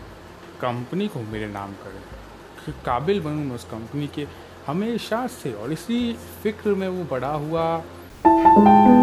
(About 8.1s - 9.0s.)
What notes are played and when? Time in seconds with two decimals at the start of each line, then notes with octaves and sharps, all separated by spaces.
8.25 E4 A5
8.45 A5
8.56 G#3
8.66 G5
8.86 B3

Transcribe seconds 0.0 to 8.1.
कंपनी को मेरे नाम करें काबिल बनूं मैं उस कंपनी के हमेशा से। और इसी फ़िक्र में वो बड़ा हुआ,